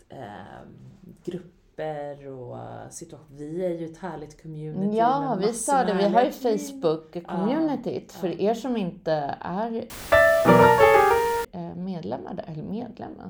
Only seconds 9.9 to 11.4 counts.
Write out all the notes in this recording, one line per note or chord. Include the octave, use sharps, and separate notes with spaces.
D5 E5 A6
B2 E3 F#3 A#4 D5
A#4 D5 A5 A#5 F6
G#4 A4 C#5
G4 G#4
A#4